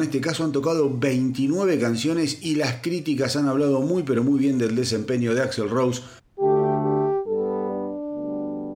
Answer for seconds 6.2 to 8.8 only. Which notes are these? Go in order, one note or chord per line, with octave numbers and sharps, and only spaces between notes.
D2 D3 A3 G4
G4
G2 G3 B3 A4
D4
D2 D3 G3 B3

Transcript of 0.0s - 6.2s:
En este caso han tocado 29 canciones y las críticas han hablado muy pero muy bien del desempeño de Axel Rose